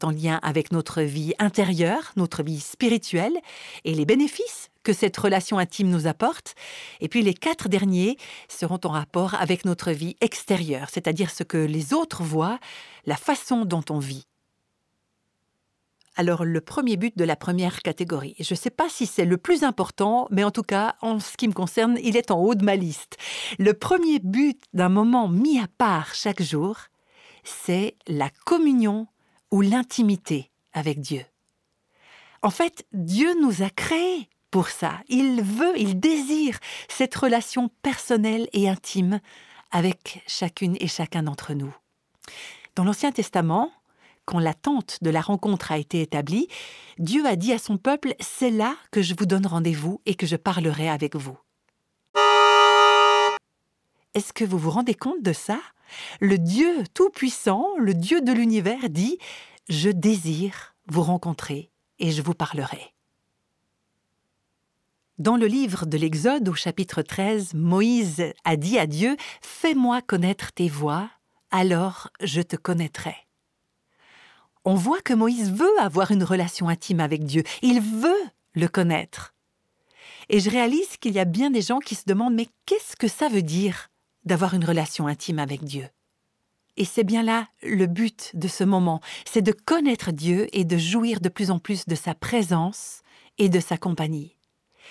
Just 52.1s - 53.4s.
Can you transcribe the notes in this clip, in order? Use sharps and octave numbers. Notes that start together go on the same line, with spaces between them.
G#4 D5 A#5 B5 D#6 F6